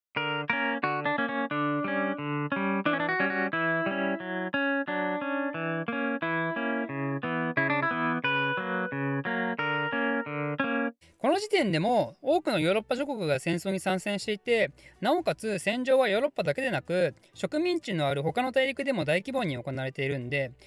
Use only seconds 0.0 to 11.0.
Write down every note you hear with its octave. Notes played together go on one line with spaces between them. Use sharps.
D3 A#4
A#3 C#4 A#4
D3 F#4
D4
A#3 C#4
C#4
D3 D4
G3 C#4
D3
G3 C#4
E3 D4
C#4
D4
F#4
G3 C#4
F#4
E3 E4
G3 C#4
F#3
C#4
F#3 D4
C#4
E3
A#3 C#4
E3 E4
A#3 C#4
C#3
E3 B3
C#3 E4
D4
E4
E3 B3
C#3 B4
F#3 A#3
C#3
F#3 A#3
D3 A#4
A#3 C#4
D3
A#3 C#4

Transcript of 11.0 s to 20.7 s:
この時点でも多くのヨーロッパ諸国が戦争に参戦していて、なおかつ戦場はヨーロッパだけでなく、植民地のある他の大陸でも大規模に行われているんで、